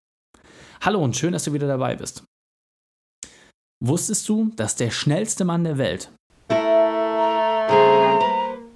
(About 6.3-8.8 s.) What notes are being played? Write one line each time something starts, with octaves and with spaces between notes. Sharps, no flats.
A3 E4 A4 A#4
A#5
C#3 G3 C4 G#4 C5 A#5
A#3 B4 C5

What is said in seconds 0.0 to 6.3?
Hallo und schön, dass du wieder dabei bist. Wusstest du, dass der schnellste Mann der Welt